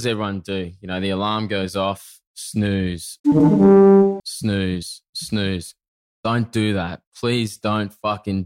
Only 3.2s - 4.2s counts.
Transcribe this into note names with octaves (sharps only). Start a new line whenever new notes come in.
D4
D#3
D4
G#3
G3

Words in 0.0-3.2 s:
everyone do? You know, the alarm goes off, snooze,